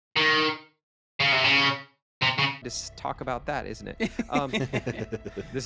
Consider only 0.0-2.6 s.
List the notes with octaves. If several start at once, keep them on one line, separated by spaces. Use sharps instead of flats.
D#3
C#3
C3
C#3
C3
C#3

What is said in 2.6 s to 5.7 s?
to talk about that isn't it? Um this